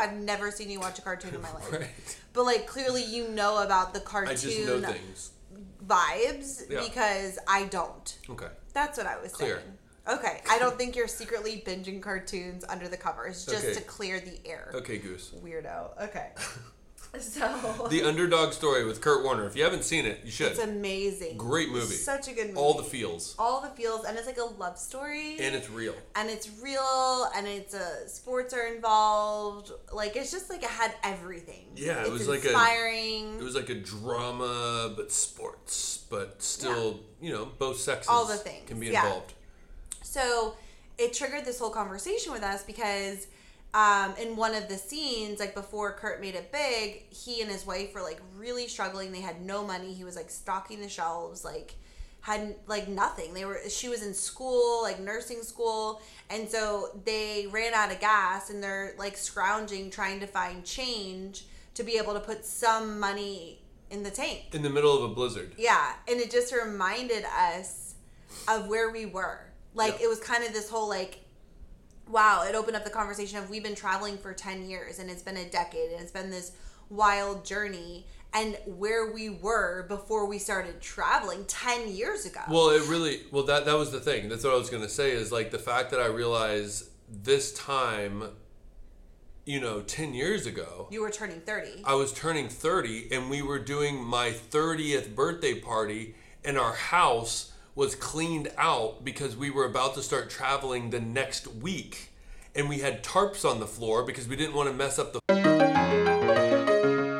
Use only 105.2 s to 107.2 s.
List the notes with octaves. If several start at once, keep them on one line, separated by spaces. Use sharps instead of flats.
G3
D#3 D#5
C#4 G5
F2 G#5
G#3
G#3 G5
A#2
C#5
A#2 D#5
C#4
G#3 D#5
C#3
C#3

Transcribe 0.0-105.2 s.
I've never seen you watch a cartoon in my life. Right. But like, clearly you know about the cartoon I just know things. vibes Yeah. because I don't. Okay. That's what I was Clear. saying. Okay, I don't think you're secretly binging cartoons under the covers just Okay. to clear the air. Okay, Goose. Weirdo. Okay. So The underdog story with Kurt Warner. If you haven't seen it, you should. It's amazing. Great movie. Such a good movie. All the feels. All the feels, and it's like a love story. And it's real. and it's real, and it's uh, sports are involved. Like it's just like it had everything. Yeah, it It's was like a- inspiring. It was like a drama, but sports, but still, you know, both sexes All the things, can be yeah. involved. So it triggered this whole conversation with us because um, in one of the scenes, like before Kurt made it big, he and his wife were like really struggling. They had no money. He was like stocking the shelves, like had like nothing. They were she was in school, like nursing school, and so they ran out of gas and they're like scrounging trying to find change to be able to put some money in the tank. In the middle of a blizzard. Yeah, and it just reminded us of where we were. Like it was kind of this whole like wow, it opened up the conversation of we've been traveling for 10 years and it's been a decade and it's been this wild journey and where we were before we started traveling 10 years ago. Well, it really well that that was the thing. That's what I was going to say is like the fact that I realized this time you know, 10 years ago, you were turning 30. I was turning 30 and we were doing my 30th birthday party in our house was cleaned out because we were about to start traveling the next week. And we had tarps on the floor because we didn't want to mess up the